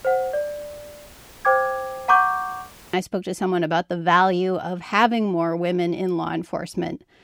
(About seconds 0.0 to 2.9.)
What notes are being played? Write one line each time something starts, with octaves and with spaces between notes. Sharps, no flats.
C5 F#5
D5
C5 G5 D6 G#6
F#5 A#5 C#6 D6 G6